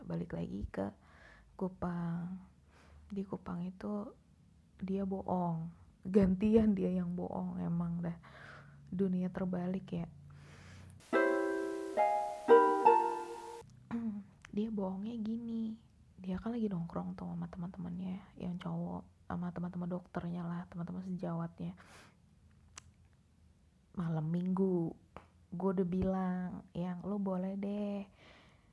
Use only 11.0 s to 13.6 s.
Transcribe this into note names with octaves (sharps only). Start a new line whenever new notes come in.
E4 G4 C5 C#5
D#5 F5 G#5
D#4 G4 A#4 B5
F4 A#4 A5 A#5